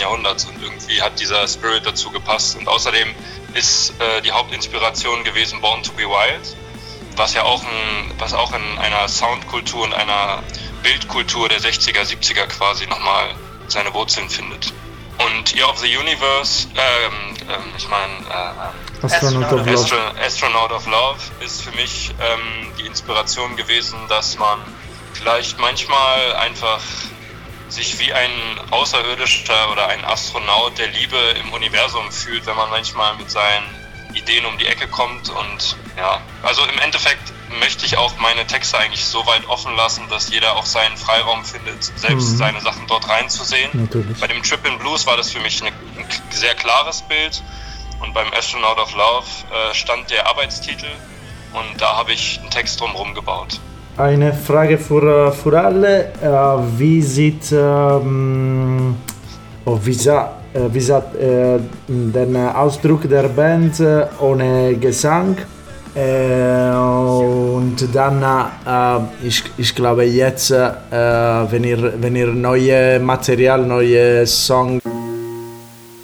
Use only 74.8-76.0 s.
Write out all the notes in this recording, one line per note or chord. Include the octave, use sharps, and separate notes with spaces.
A#2